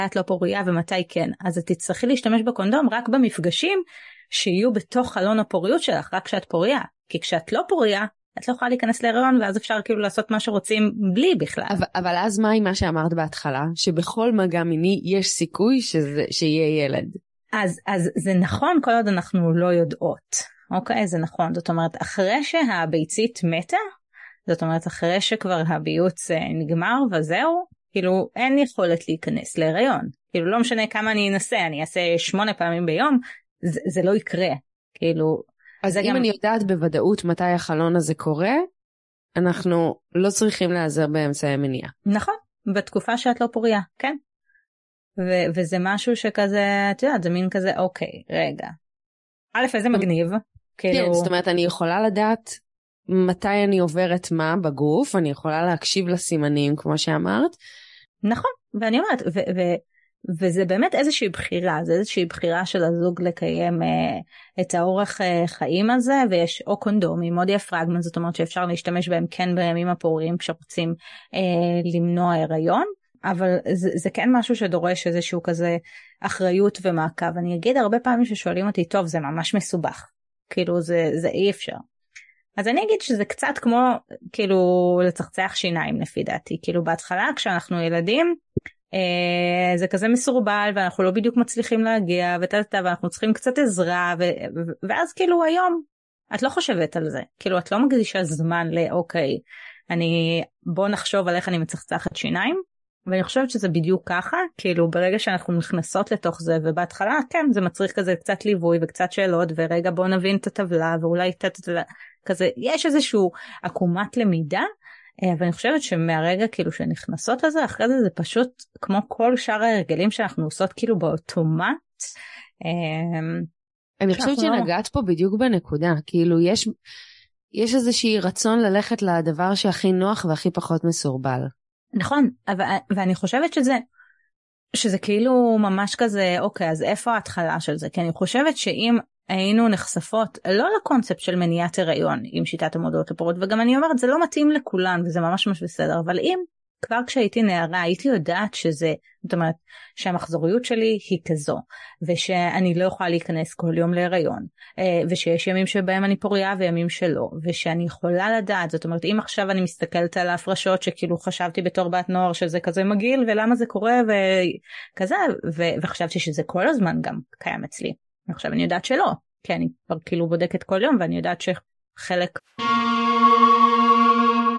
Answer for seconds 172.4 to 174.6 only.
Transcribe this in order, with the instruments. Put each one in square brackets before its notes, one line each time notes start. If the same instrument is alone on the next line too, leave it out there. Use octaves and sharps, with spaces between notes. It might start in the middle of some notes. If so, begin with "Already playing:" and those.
[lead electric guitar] A#3 [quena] C#6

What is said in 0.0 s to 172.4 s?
את לא פוריה ומתי כן. אז את תצטרכי להשתמש בקונדום רק במפגשים שיהיו בתוך חלון הפוריות שלך רק כשאת פוריה. כי כשאת לא פוריה את לא יכולה להיכנס להיריון ואז אפשר כאילו לעשות מה שרוצים בלי בכלל. אבל, אבל אז מה עם מה שאמרת בהתחלה? שבכל מגע מיני יש סיכוי שזה, שיהיה ילד. אז אז זה נכון כל עוד אנחנו לא יודעות אוקיי? זה נכון. זאת אומרת אחרי שהביצית מתה זאת אומרת אחרי שכבר הביוץ אה, נגמר וזהו כאילו אין יכולת להיכנס להיריון. כאילו לא משנה כמה אני אנסה אני אעשה שמונה פעמים ביום זה, זה לא יקרה. כאילו אז אם גם... אני יודעת בוודאות מתי החלון הזה קורה, אנחנו לא צריכים להיעזר באמצעי מניעה. נכון, בתקופה שאת לא פוריה, כן. ו- וזה משהו שכזה, את יודעת, זה מין כזה, אוקיי, רגע. א', איזה מגניב. כאילו... כן, זאת אומרת, אני יכולה לדעת מתי אני עוברת מה בגוף, אני יכולה להקשיב לסימנים, כמו שאמרת. נכון, ואני אומרת, ו- ו- וזה באמת איזושהי בחירה זה איזושהי בחירה של הזוג לקיים אה, את האורח אה, חיים הזה ויש או קונדומים או דיאפרגמן זאת אומרת שאפשר להשתמש בהם כן בימים הפוריים כשרוצים אה, למנוע הריון אבל זה, זה כן משהו שדורש איזשהו כזה אחריות ומעקב. אני אגיד הרבה פעמים ששואלים אותי טוב זה ממש מסובך. כאילו זה זה אי אפשר. אז אני אגיד שזה קצת כמו כאילו לצחצח שיניים לפי דעתי. כאילו בהתחלה כשאנחנו ילדים זה כזה מסורבל ואנחנו לא בדיוק מצליחים להגיע וטטטה ואנחנו צריכים קצת עזרה ו, ואז כאילו היום את לא חושבת על זה. כאילו את לא מקדישה זמן לאוקיי אני בוא נחשוב על איך אני מצחצחת שיניים ואני חושבת שזה בדיוק ככה כאילו ברגע שאנחנו נכנסות לתוך זה ובהתחלה כן זה מצריך כזה קצת ליווי וקצת שאלות ורגע בוא נבין את הטבלה ואולי את כזה יש איזשהו עקומת למידה אה, אבל אני חושבת שמהרגע כאילו שנכנסות לזה אחרי זה זה פשוט כמו כל שאר ההרגלים שאנחנו עושות כאילו באוטומט. אה, אני חושבת לא- שנגעת פה בדיוק בנקודה כאילו יש יש איזושהי רצון ללכת לדבר שהכי נוח והכי פחות מסורבל. נכון אבל ואני חושבת שזה שזה כאילו ממש כזה אוקיי אז איפה ההתחלה של זה כי אני חושבת שאם היינו נחשפות לא לקונספט של מניעת הריון עם שיטת המודעות לפרות וגם אני אומרת זה לא מתאים לכולן וזה ממש ממש בסדר אבל אם כבר כשהייתי נערה הייתי יודעת שזה זאת אומרת שהמחזוריות שלי היא כזו ושאני לא יכולה להיכנס כל יום להיריון אה, ושיש ימים שבהם אני פוריה וימים שלא ושאני יכולה לדעת זאת אומרת אם עכשיו אני מסתכלת על ההפרשות שכאילו חשבתי בתור בת נוער שזה כזה מגעיל ולמה זה קורה וכזה וחשבתי שזה כל הזמן גם קיים אצלי עכשיו אני יודעת שלא כי אני כבר כאילו בודקת כל יום ואני יודעת שחלק